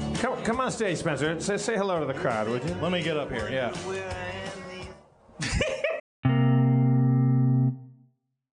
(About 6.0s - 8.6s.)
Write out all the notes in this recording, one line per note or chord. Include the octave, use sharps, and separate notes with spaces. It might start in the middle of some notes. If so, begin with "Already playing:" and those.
C3 A#3